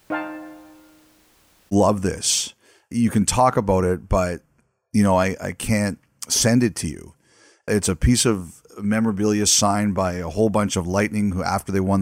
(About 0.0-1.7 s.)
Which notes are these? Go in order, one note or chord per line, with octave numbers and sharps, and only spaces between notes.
D#4 C5 F5 G5 A5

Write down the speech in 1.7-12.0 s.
love this. You can talk about it, but, you know, I, I can't send it to you. It's a piece of memorabilia signed by a whole bunch of Lightning who, after they won